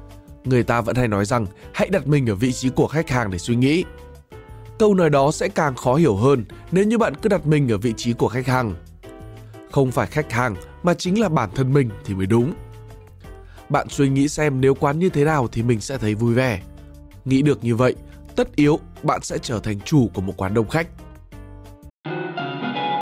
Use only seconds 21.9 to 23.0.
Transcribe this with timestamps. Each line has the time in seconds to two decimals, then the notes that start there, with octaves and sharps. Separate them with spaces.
22.06 D#3 F3 F#4
22.37 C#3 G3 F5
22.61 B2 G#3 B3 G#4 F5
22.74 D3 F#3 B4 G#5